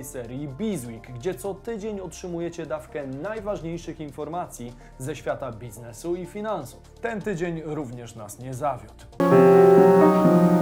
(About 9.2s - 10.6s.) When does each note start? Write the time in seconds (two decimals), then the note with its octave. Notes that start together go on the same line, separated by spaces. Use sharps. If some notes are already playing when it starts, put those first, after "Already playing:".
Already playing: F3 C#4
9.31 C3
9.54 F#4
9.78 F#3
10.01 D#4
10.25 F3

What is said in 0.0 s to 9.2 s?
serii Bizweek, gdzie co tydzień otrzymujecie dawkę najważniejszych informacji ze świata biznesu i finansów. Ten tydzień również nas nie zawiódł.